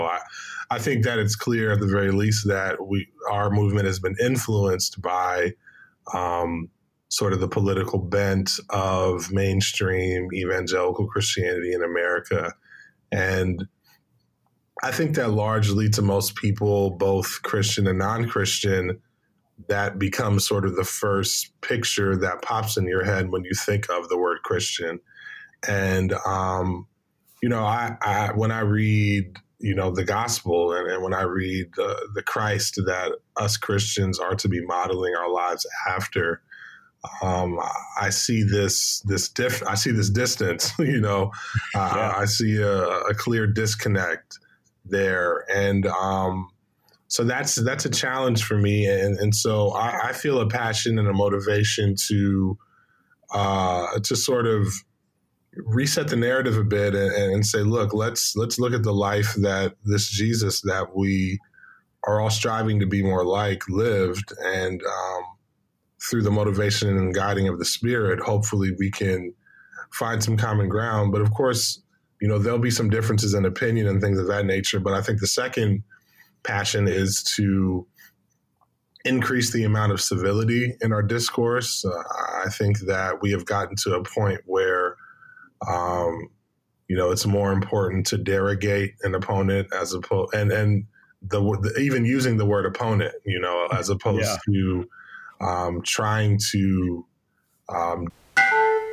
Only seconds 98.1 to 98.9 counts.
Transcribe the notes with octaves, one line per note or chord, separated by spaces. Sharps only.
G5 F#6 B6 C7
A4